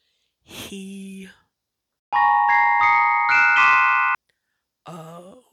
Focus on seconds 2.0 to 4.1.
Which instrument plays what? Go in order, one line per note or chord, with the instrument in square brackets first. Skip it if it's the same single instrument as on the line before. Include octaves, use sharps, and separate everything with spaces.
[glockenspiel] G#5 A#5 B5 C#6 A#6
A#5 G#6 A#6 C7
A#5 D#6 C7 C#7
F6 F#6 C7 D7 E7
C6 D6 B6 D#7 E7 G7